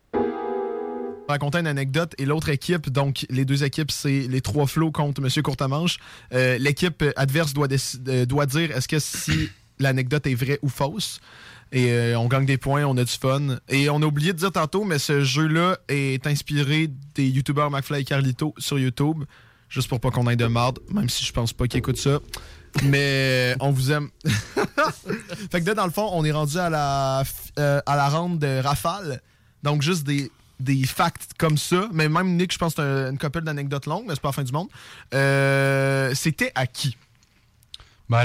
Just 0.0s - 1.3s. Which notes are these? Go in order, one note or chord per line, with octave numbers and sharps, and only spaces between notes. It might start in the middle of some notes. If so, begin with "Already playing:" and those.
A#3 B3 E4 G4 G#4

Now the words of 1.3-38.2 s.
raconter une anecdote. Et l'autre équipe, donc les deux équipes, c'est les trois flots contre M. Courtemanche. L'équipe adverse doit, doit dire est-ce que si l'anecdote est vraie ou fausse. Et euh, on gagne des points, on a du fun. Et on a oublié de dire tantôt, mais ce jeu-là est inspiré des youtubeurs McFly et Carlito sur YouTube. Juste pour pas qu'on aille de marde, même si je pense pas qu'ils écoutent ça. Mais on vous aime. fait que là, dans le fond, on est rendu à la, euh, à la ronde de rafale. Donc, juste des, des facts comme ça. Mais même Nick, je pense que c'est un- une couple d'anecdotes longues, mais c'est pas la fin du monde. Euh, C'était à qui? Ben